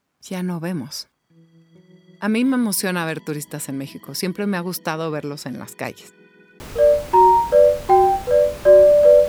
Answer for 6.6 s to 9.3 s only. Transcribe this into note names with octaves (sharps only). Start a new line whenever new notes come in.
A#4 D5
F#4 A#5
B4 D5
F#4 G5
B4 D5
F#4 D5
B4 D5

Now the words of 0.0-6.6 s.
ya no vemos. A mí me emociona ver turistas en México. Siempre me ha gustado verlos en las calles.